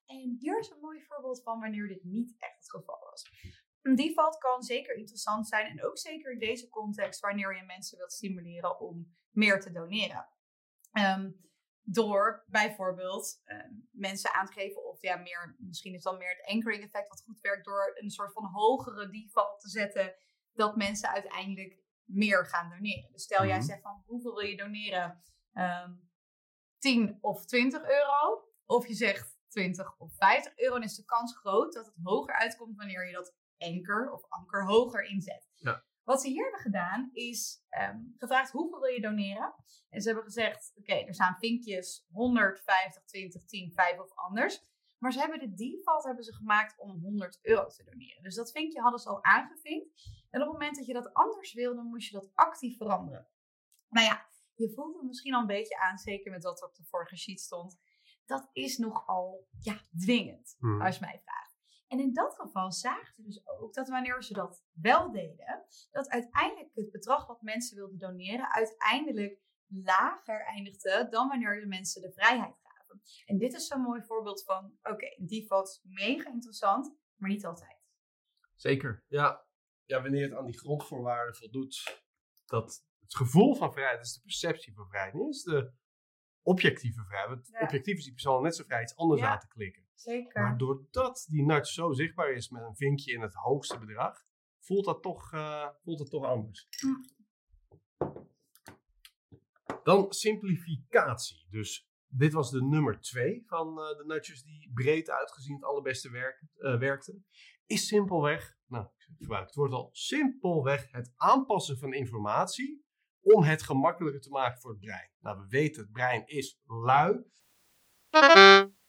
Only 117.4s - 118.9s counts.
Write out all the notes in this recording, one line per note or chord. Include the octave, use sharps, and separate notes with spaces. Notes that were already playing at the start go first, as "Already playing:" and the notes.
D#4
C#4
E4
G3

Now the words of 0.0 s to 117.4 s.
En hier is een mooi voorbeeld van wanneer dit niet echt het geval was. Een default kan zeker interessant zijn en ook zeker in deze context wanneer je mensen wilt stimuleren om meer te doneren. Ehm, door bijvoorbeeld ehm, mensen aan te geven of ja, meer, misschien is dan meer het anchoring effect wat goed werkt door een soort van hogere default te zetten dat mensen uiteindelijk meer gaan doneren. Dus stel jij Mhm. zegt van hoeveel wil je doneren? Ehm 10 of 20 euro. Of je zegt 20 of 50 euro. Dan is de kans groot dat het hoger uitkomt wanneer je dat anker of anker hoger inzet. Ja. Wat ze hier hebben gedaan is ehm, gevraagd hoeveel wil je doneren. En ze hebben gezegd, oké, er staan vinkjes 100, 50, 20, 10, 5 of anders. Maar ze hebben de default hebben ze gemaakt om 100 euro te doneren. Dus dat vinkje hadden ze al aangevinkt. En op het moment dat je dat anders wilde, moest je dat actief veranderen. Nou ja, je voelt het misschien al een beetje aan, zeker met wat er op de vorige sheet stond. dat is nogal ja, dwingend, Mhm. als je mij vraagt. En in dat geval zagen ze dus ook dat wanneer ze dat wel deden, dat uiteindelijk het bedrag wat mensen wilden doneren uiteindelijk lager eindigde dan wanneer de mensen de vrijheid gaven. En dit is zo'n mooi voorbeeld van, oké, een default is mega interessant, maar niet altijd. Zeker. Ja. ja, wanneer het aan die grondvoorwaarden voldoet, dat het gevoel van vrijheid is de perceptie van vrijheid, niet eens de objectieve vrijheid. Want Ja. objectief is die persoon net zo vrij iets anders Ja. aan te klikken. Zeker. Maar doordat die nudge zo zichtbaar is met een vinkje in het hoogste bedrag, voelt dat toch, eh, voelt het toch anders. Dan simplificatie. Dus dit was de nummer twee van eh, de nudges die breed uitgezien het allerbeste werk, eh, werkten. Is simpelweg, nou, ik gebruik het woord al, simpelweg het aanpassen van informatie om het gemakkelijker te maken voor het brein. Nou, we weten, het brein is lui,